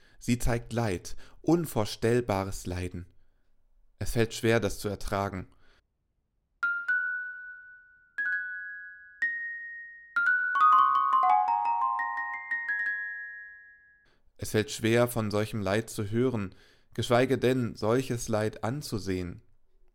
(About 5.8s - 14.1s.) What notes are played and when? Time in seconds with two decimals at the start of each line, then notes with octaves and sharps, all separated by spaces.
6.63 F6
6.88 F#6
8.18 G#6
8.26 F#6
8.32 G#6
9.22 A#6
10.16 F6
10.26 F#6
10.55 C#6
10.61 D#6
10.72 C6
10.79 C#6
10.95 C#6
11.13 C6
11.23 F#5
11.30 G#5
11.48 A#5
11.65 A#5
11.81 C6
11.99 A#6
12.17 A#6
12.34 C7
12.51 A#6
12.69 G#6
12.79 A#6
12.86 G#6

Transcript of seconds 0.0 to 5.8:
sie zeigt Leid, unvorstellbares Leiden. Es fällt schwer, das zu ertragen.